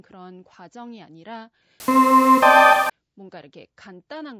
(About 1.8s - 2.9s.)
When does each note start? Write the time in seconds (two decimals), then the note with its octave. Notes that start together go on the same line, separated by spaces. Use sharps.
1.88 C4
2.42 D5 D#5 G5 A5